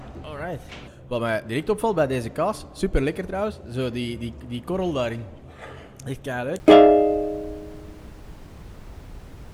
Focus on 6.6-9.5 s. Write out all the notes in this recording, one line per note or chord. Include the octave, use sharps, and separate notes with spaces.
D#4 G#4 D5 E5 F5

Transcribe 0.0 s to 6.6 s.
Alright. Wat mij direct opvalt bij deze kaas, super lekker trouwens, zo die, die, die korrel daarin. Echt leuk.